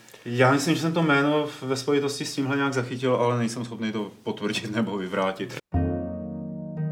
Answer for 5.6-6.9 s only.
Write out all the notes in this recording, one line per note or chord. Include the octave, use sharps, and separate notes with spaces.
F2 D#3 F#3 A#3 D#4
D#3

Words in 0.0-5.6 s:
Já myslím, že jsem to jméno ve spojitosti s tímhle nějak zachytil, ale nejsem schopný to potvrdit nebo vyvrátit.